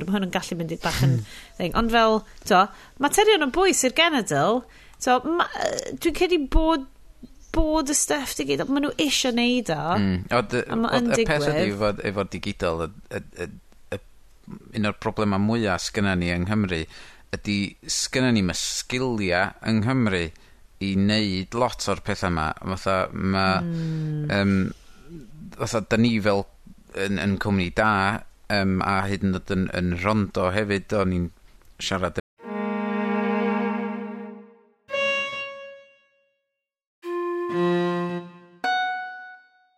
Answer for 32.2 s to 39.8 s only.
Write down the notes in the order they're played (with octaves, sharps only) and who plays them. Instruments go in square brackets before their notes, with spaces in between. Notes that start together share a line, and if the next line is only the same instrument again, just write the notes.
[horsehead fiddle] G#3 A#3
[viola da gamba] C#5
[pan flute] F4
[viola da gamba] F3
[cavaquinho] F#5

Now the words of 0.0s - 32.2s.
mae hwn yn gallu mynd i bach yn thing, ond fel, to, materion yn bwys i'r genedl, to, dwi'n credu bod bod y stuff digidol, maen nhw eisiau neud o. Mm. Ond y peth ydy fod, efo digidol, un o'r problemau mwyaf sgynna ni yng Nghymru ydy sgynnon ni mae sgiliau yng Nghymru i wneud lot o'r pethau yma. Fatha ma'... Mm. Um, fatha da ni fel yn yn cwmni da um, a hyd yn oed yn yn rondo hefyd o'n i'n siarad